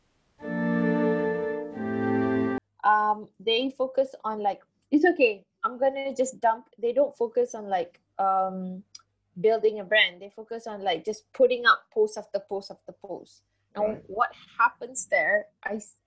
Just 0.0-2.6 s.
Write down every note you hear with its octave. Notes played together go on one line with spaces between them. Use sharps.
F3 A#3 D4 A4
A2 A3 C4 G4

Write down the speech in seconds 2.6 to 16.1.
um they focus on like it's okay i'm gonna just dump they don't focus on like um building a brand they focus on like just putting up post after post after post and Right. what happens there i